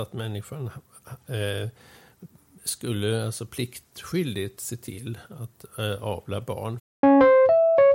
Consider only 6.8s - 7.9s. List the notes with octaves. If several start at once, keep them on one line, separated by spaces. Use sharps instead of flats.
C#4
C5
E5
C#5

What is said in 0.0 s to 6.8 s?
Att människan eh, skulle alltså pliktskyldigt se till att eh, avla barn.